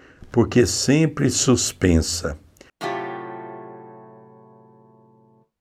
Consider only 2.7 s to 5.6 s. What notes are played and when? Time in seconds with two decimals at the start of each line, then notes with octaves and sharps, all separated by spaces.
2.81 A2 C3 F#3 A3 F4 G4